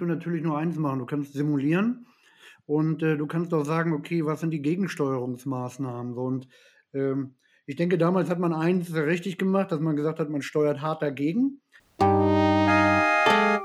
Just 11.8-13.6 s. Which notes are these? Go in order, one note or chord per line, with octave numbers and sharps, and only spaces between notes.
G2 D#4 G4
D#5 F5 G#5
G#3 A4 D6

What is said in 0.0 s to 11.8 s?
natürlich nur eins machen. Du kannst simulieren und äh, du kannst auch sagen, okay, was sind die Gegensteuerungsmaßnahmen? So, und ähm, ich denke, damals hat man eins richtig gemacht, dass man gesagt hat, man steuert hart dagegen.